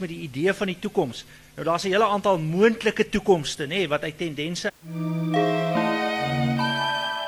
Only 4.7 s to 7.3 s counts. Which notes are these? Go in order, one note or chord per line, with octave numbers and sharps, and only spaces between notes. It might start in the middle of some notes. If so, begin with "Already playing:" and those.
E3 D#4 D6
G#4 C5 E5 F5
A3 E4 D#5 F#5
D#2 C#3 A#3
D5 E5 G#5 A5 B5 G6